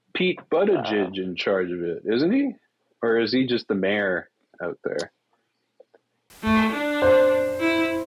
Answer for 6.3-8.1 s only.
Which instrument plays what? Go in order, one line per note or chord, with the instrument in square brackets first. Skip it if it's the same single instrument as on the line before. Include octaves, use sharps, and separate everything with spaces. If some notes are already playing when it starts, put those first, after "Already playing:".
[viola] A3
D4
[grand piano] C5
[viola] E4